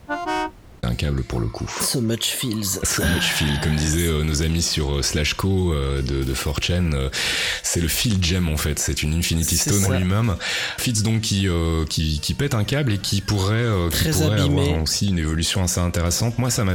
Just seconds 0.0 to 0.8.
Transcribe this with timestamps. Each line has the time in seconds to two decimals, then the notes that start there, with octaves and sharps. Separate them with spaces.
0.09 D4 F4
0.26 D#4 F#4